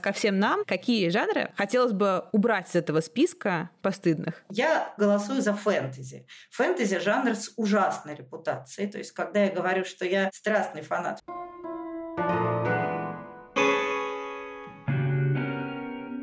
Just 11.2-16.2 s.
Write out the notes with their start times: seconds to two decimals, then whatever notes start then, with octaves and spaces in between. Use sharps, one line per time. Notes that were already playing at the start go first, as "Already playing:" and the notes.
11.28 F4
11.64 E4
12.17 F3 D4
12.29 A#2 A3 C5 D#5
12.65 E3 G#3 B3
13.56 C#4 G#4 B4 C#5 G#5 A5
14.88 C#3 A#3 D4 F#4 G4
15.35 B3 C#4 D4 G4 A#4